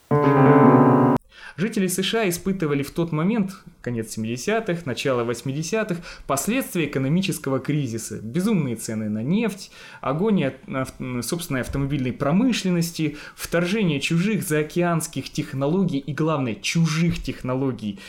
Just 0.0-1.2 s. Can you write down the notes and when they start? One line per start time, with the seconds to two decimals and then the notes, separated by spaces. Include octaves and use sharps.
0.11 D3
0.24 C#3
0.37 C3
0.46 D3
0.50 C#3
0.63 B2